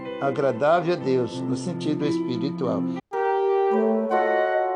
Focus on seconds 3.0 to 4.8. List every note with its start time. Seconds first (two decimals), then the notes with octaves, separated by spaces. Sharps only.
3.13 G4 A#4
3.71 A3 B4 C#5
4.11 F4 F#4 A4 D#5 F#5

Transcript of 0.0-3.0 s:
agradável a Deus, no sentido espiritual.